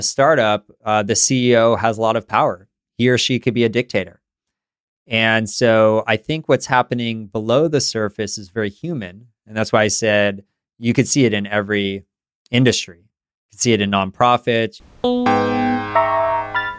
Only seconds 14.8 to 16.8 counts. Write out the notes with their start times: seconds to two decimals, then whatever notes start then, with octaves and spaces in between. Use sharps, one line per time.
15.04 B3
15.26 G#2 G5
15.95 E5 A#5 C#6
16.55 B5 F6 A6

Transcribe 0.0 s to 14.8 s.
a startup, uh, the CEO has a lot of power. He or she could be a dictator. And so I think what's happening below the surface is very human. And that's why I said you could see it in every industry You could see it in nonprofits,